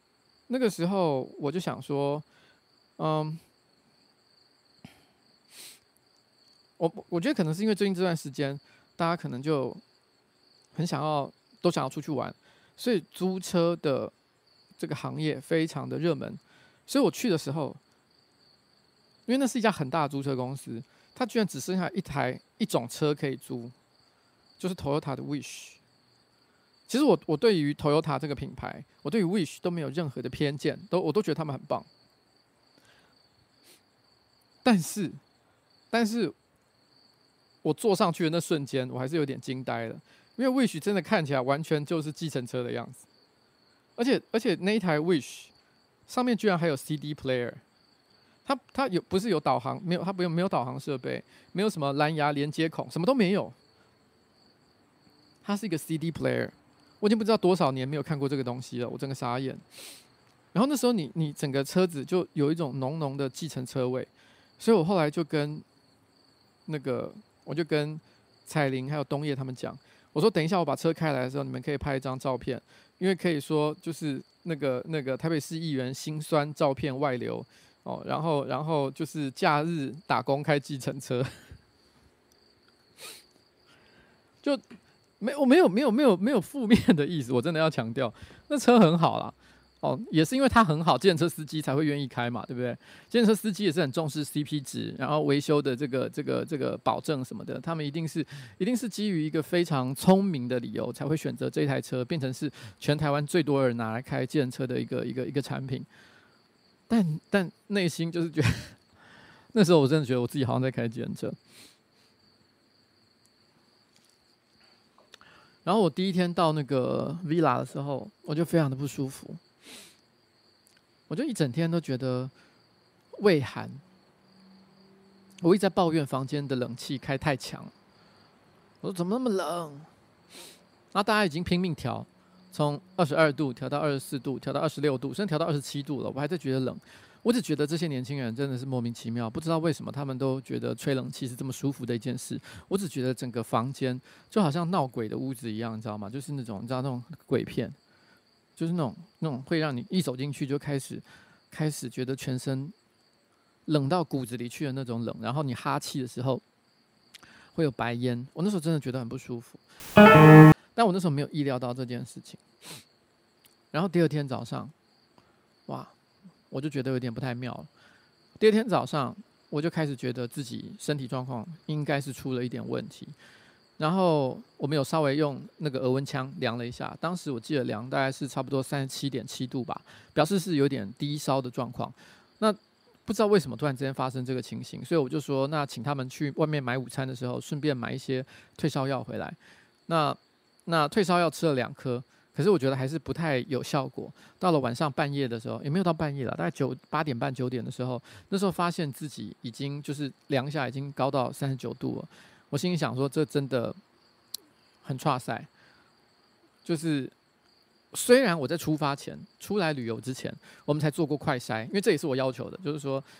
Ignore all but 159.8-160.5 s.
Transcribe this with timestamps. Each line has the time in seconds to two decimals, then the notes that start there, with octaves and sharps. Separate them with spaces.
159.97 G#3
160.06 A4
160.15 D#3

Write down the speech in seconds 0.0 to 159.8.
那个时候我就想说，嗯，我我觉得可能是因为最近这段时间，大家可能就。很想要，都想要出去玩，所以租车的这个行业非常的热门。所以我去的时候，因为那是一家很大的租车公司，它居然只剩下一台一种车可以租，就是 Toyota 的 Wish。其实我我对于 Toyota 这个品牌，我对于 Wish 都没有任何的偏见，都我都觉得他们很棒。但是，但是我坐上去的那瞬间，我还是有点惊呆了。因为 Wish 真的看起来完全就是计程车的样子，而且而且那一台 Wish 上面居然还有 CD player，它它有不是有导航没有？它不用没有导航设备，没有什么蓝牙连接孔，什么都没有。它是一个 CD player，我已经不知道多少年没有看过这个东西了，我整个傻眼。然后那时候你你整个车子就有一种浓浓的计程车味，所以我后来就跟那个我就跟彩玲还有东叶他们讲。我说等一下，我把车开来的时候，你们可以拍一张照片，因为可以说就是那个那个台北市议员心酸照片外流哦，然后然后就是假日打工开计程车，就没我没有没有没有没有负面的意思，我真的要强调，那车很好啦。哦，也是因为它很好，计程车司机才会愿意开嘛，对不对？计程车司机也是很重视 CP 值，然后维修的这个这个这个保证什么的，他们一定是 一定是基于一个非常聪明的理由才会选择这台车，变成是全台湾最多人拿来开计程车的一个一个一个产品。但但内心就是觉得，那时候我真的觉得我自己好像在开计程车。然后我第一天到那个 Villa 的时候，我就非常的不舒服。我就一整天都觉得胃寒，我一直在抱怨房间的冷气开太强。我说怎么那么冷？然后大家已经拼命调，从二十二度调到二十四度，调到二十六度，甚至调到二十七度了，我还在觉得冷。我只觉得这些年轻人真的是莫名其妙，不知道为什么他们都觉得吹冷气是这么舒服的一件事。我只觉得整个房间就好像闹鬼的屋子一样，你知道吗？就是那种你知道那种鬼片。就是那种那种会让你一走进去就开始开始觉得全身冷到骨子里去的那种冷，然后你哈气的时候会有白烟。我那时候真的觉得很不舒服，